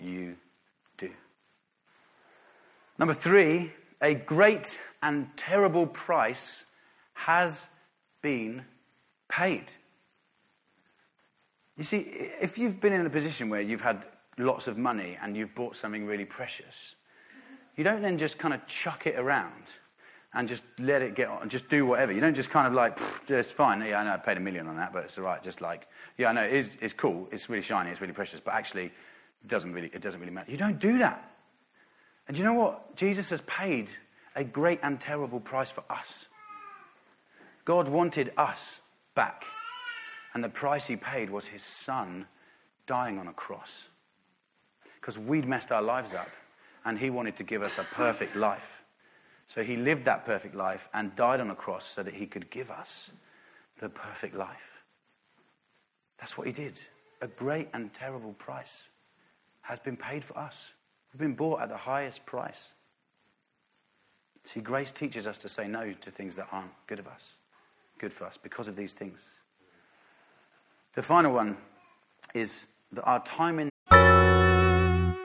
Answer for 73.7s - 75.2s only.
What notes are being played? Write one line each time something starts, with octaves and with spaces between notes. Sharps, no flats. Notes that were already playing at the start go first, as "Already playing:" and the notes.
F2 C#4 F#4 A#4 B4 E6 A6